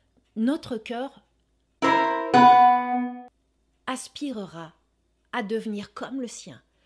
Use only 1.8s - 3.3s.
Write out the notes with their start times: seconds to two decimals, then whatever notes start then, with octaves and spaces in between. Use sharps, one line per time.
1.82 E4 A#4 C5
2.34 B3 F#5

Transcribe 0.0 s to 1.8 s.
notre cœur